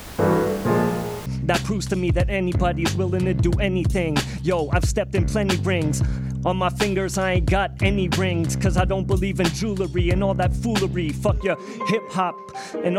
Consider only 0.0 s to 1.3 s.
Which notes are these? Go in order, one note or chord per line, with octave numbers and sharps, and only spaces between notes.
G2 E3 A3 D4 F#4
A#2 F3 G#3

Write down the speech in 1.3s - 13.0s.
that proves to me that anybody's willing to do anything. Yo, I've stepped in plenty rings. On my fingers, I ain't got any rings, cause I don't believe in jewelry and all that foolery. Fuck your hip hop and